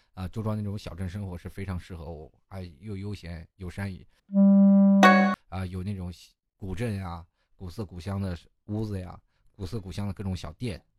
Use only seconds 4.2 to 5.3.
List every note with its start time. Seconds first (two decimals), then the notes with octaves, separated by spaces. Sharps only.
4.32 G3
5.03 F#4 C#5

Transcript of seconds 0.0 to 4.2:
啊，周庄那种小镇生活是非常适合我啊，又悠闲，有山野